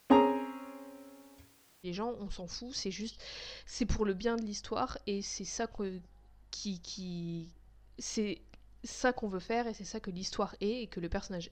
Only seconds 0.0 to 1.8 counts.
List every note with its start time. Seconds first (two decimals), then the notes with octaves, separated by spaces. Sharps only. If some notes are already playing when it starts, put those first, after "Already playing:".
0.10 C4 C#4 G#4 A#5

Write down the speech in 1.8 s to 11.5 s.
les gens, on s'en fout, c'est juste, c'est pour le bien de l'histoire et c'est ça que, qui, qui, c'est ça qu'on veut faire et c'est ça que l'histoire est et que le personnage